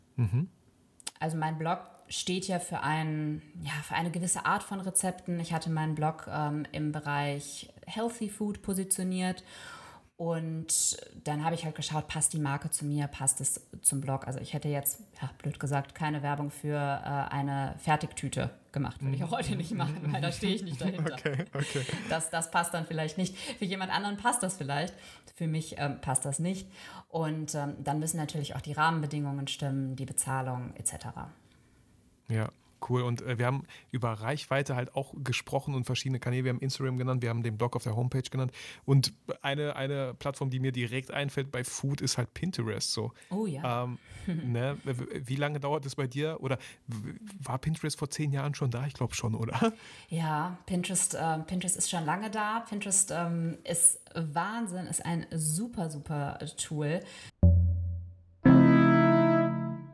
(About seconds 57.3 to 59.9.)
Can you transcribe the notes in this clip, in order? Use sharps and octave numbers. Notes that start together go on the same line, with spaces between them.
F2
C#3 F3 A3 C4 D#4 E4